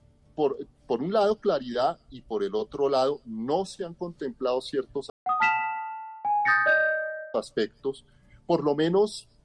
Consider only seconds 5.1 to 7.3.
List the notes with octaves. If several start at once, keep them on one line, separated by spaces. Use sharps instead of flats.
F#5 D#6
A5 F6 B6 E7 F7
G#5
D#6 G6 A6 A#6 C#7
D5 D#5 G6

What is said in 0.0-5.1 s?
por, por un lado, claridad y por el otro lado, no se han contemplado ciertos